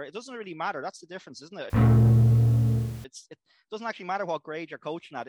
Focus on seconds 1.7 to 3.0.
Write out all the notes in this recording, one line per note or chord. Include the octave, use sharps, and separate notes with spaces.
D2 A#2 C#3 A3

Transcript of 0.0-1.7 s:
It doesn't really matter. That's the difference, isn't it?